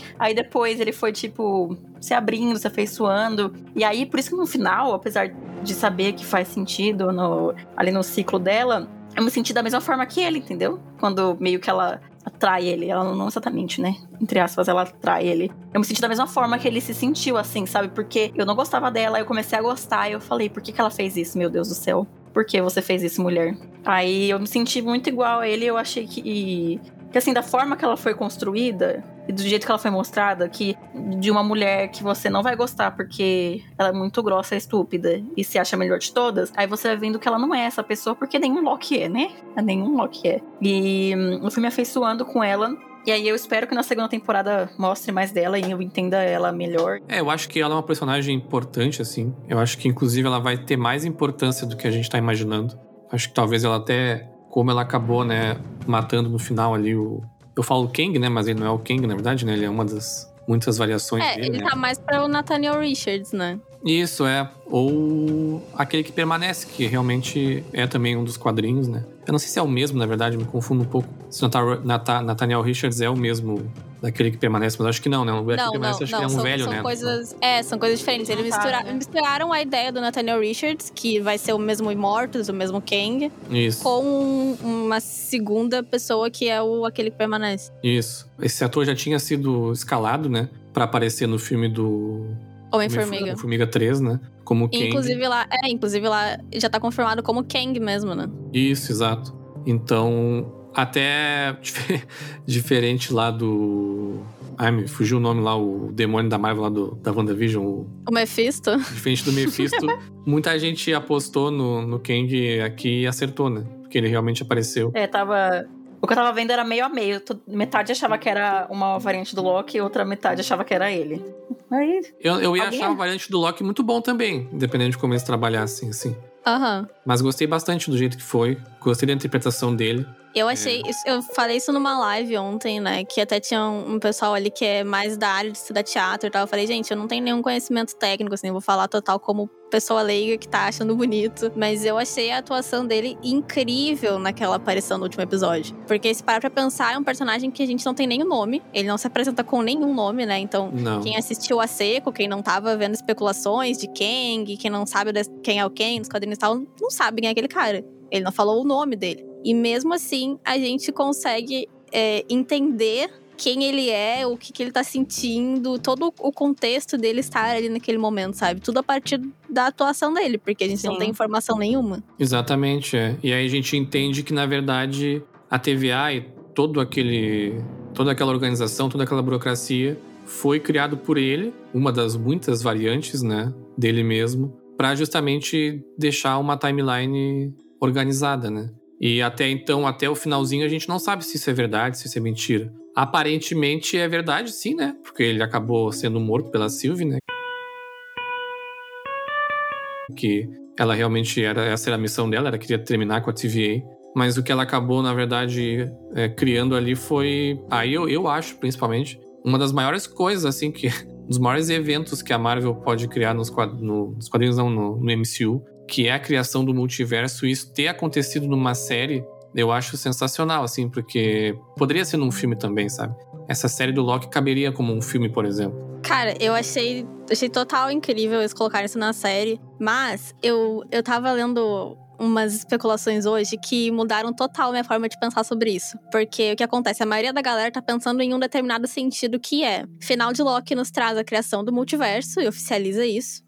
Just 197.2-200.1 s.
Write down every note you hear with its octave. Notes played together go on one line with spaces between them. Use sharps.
B4
B4
C#5
D5
D5
C#5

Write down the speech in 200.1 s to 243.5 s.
Que ela realmente era essa era a missão dela, ela queria terminar com a TVA. Mas o que ela acabou, na verdade, é, criando ali foi. Aí eu, eu acho, principalmente, uma das maiores coisas, assim, que. Um dos maiores eventos que a Marvel pode criar nos, quad- no- nos quadrinhos, não, no, no MCU, que é a criação do multiverso, e isso ter acontecido numa série, eu acho sensacional, assim, porque poderia ser num filme também, sabe? Essa série do Loki caberia como um filme, por exemplo. Cara, eu achei, achei total incrível eles colocarem isso na série. Mas eu, eu tava lendo umas especulações hoje que mudaram total minha forma de pensar sobre isso. Porque o que acontece? A maioria da galera tá pensando em um determinado sentido que é. Final de Loki nos traz a criação do multiverso e oficializa isso.